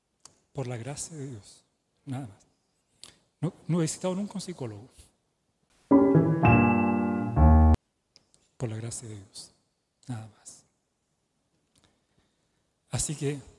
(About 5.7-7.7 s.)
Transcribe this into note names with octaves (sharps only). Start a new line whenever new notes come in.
C#4 G4 B5
E3
G2 A#2 G#5 E7
D#2